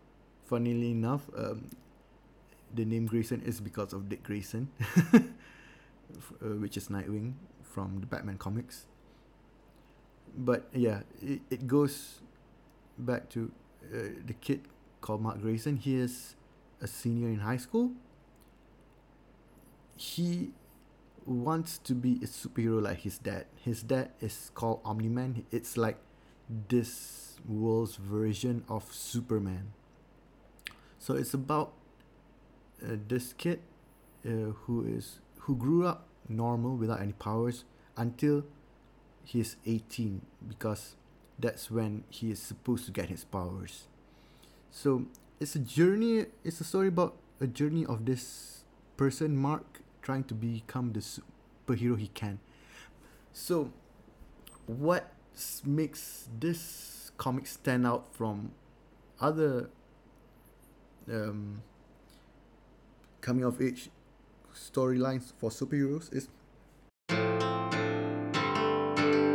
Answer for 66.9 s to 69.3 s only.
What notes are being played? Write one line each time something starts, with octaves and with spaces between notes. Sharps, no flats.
A2 F3 G4
C4
A2 F3 D4
G2 D3 G3 C4
A3
G2 D3 G3 A4
G4